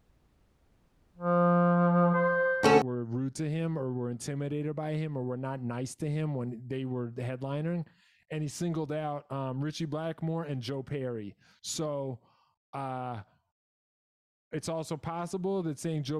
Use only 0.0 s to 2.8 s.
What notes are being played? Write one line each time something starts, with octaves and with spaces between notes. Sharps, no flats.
F3
C5
D2 C#4 A4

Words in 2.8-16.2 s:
were rude to him or were intimidated by him or were not nice to him when they were headlining. And he singled out um, Ritchie Blackmore and Joe Perry. So uh, it's also possible that saying Joe